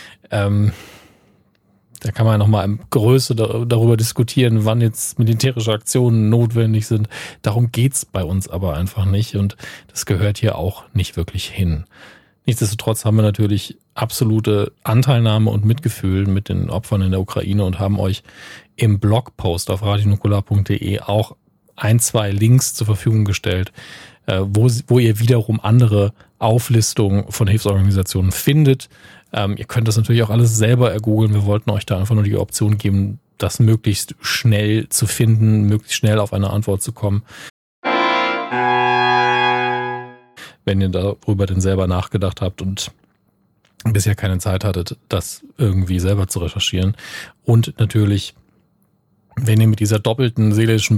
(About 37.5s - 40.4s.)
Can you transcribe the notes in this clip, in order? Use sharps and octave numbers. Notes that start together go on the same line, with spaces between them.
F3 A#3 C4 D4 E4 F4
B2 B3 G#5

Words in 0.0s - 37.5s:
Ähm, da kann man ja nochmal im Größe darüber diskutieren, wann jetzt militärische Aktionen notwendig sind. Darum geht's bei uns aber einfach nicht und das gehört hier auch nicht wirklich hin. Nichtsdestotrotz haben wir natürlich absolute Anteilnahme und Mitgefühl mit den Opfern in der Ukraine und haben euch im Blogpost auf radionukular.de auch ein, zwei Links zur Verfügung gestellt, äh, wo, wo ihr wiederum andere Auflistungen von Hilfsorganisationen findet, ähm, ihr könnt das natürlich auch alles selber ergoogeln. Wir wollten euch da einfach nur die Option geben, das möglichst schnell zu finden, möglichst schnell auf eine Antwort zu kommen,